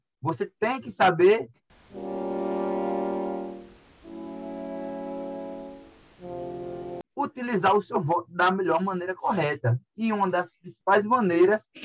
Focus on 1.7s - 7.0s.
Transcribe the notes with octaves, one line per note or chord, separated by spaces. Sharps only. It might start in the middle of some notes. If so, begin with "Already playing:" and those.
B2 G3 A#3 C#4 F4
F#3 A3 C#4 E4
D2 C3 F3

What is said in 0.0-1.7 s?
você tem que saber